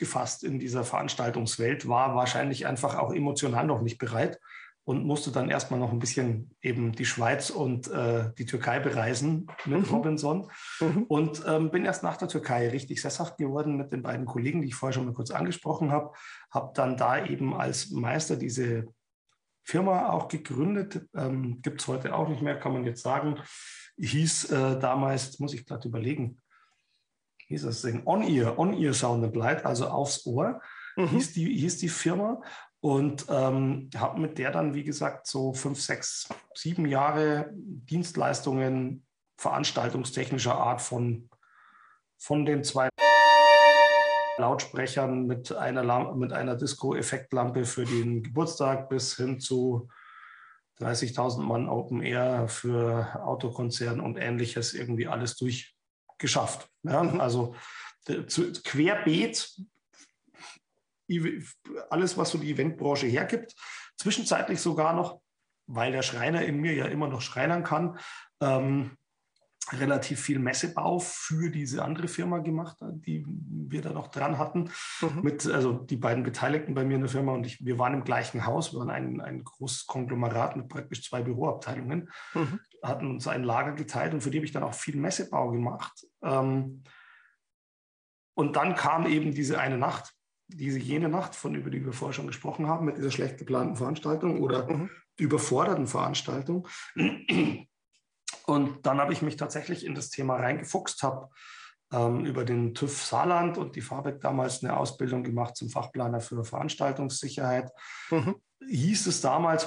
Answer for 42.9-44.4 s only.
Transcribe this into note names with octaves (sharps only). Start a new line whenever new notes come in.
D5 A#5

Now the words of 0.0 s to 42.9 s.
gefasst in dieser Veranstaltungswelt, war wahrscheinlich einfach auch emotional noch nicht bereit und musste dann erstmal noch ein bisschen eben die Schweiz und äh, die Türkei bereisen mit mhm. Robinson mhm. und ähm, bin erst nach der Türkei richtig sesshaft geworden mit den beiden Kollegen, die ich vorher schon mal kurz angesprochen habe, habe dann da eben als Meister diese Firma auch gegründet, ähm, gibt es heute auch nicht mehr, kann man jetzt sagen. hieß äh, damals, muss ich gerade überlegen, hieß das Ding, On-Ear, On-Ear Sound Applied, also aufs Ohr, mhm. hieß, die, hieß die Firma. Und ähm, habe mit der dann, wie gesagt, so fünf, sechs, sieben Jahre Dienstleistungen veranstaltungstechnischer Art von, von den zwei